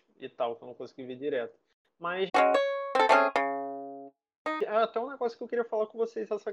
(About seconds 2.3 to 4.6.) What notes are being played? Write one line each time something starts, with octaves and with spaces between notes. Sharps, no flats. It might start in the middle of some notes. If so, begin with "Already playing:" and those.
G#3 C#4 F#4
C#5
C4 A4
A3 C4 C#4 G#4
C#3
D#4